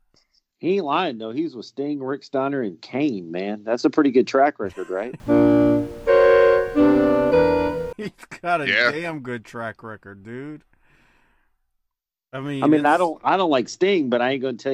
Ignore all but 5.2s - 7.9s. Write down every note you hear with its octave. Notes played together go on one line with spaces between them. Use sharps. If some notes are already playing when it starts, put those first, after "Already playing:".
A#2 D4
F#4 A#4 C5 C#5
C3 B3 D4
E2 D4 A#4 B4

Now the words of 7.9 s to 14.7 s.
He's got a Yeah. damn good track record, dude. I mean, I mean, I don't, I don't like Sting, but I ain't gonna tell